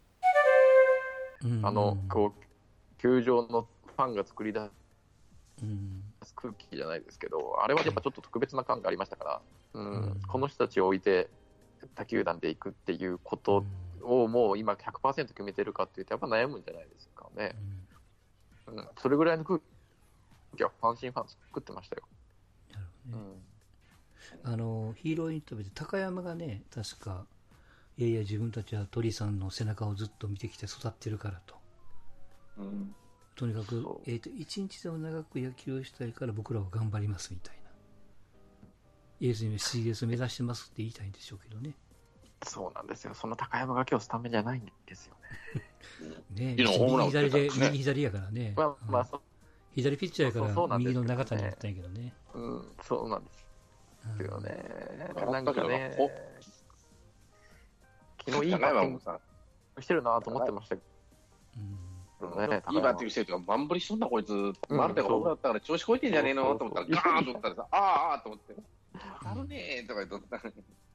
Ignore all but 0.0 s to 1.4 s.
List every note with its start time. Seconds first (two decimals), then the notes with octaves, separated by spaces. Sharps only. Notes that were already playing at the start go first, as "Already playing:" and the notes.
0.23 F#5
0.34 D5
0.45 C5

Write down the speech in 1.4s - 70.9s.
うんあの、こう、球場のファンが作り出うん。す空気じゃないですけど、あれはやっぱちょっと特別な感がありましたから、うんうんこの人たちを置いて他球団で行くっていうこと をもう今100%決めてるかっていうと、やっぱ悩むんじゃないですかね。うんうん、それぐらいの空気は阪神ファン作ってましたよ。なるほどね。うんあの、ヒーローインタビューで高山がね、確か、いやいや自分たちは鳥さんの背中をずっと見てきて育ってるからと。う。うん。とにかくえっ、と、一日でも長く野球をしたいから僕らは頑張りますみたいな。エースに CS 目指してますって言いたいんでしょうけどね。そうなんですよ。その高山が今日スタメンじゃないんですよね。ね右左で、ね右左やからね。まあ、まあ、うんそ左ピッチャーやから右の長谷やったんやけどね。うん、そうなんですうんよね。うんなんかねほ、昨日いいバッティングしてるなと思ってましたけうんどね。いいバッティングしてるとか、満振りしとんだこいつ、マルテがホームラン打ったから調子こいてんじゃねえの？と思ったら、ガーンと打ったらさ、ああああと思って、当たるねーとか言っとった。